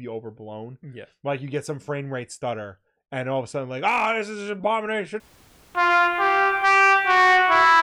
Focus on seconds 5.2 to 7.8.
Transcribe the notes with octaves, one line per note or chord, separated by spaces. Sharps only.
F4
G4
G4
F#4
E4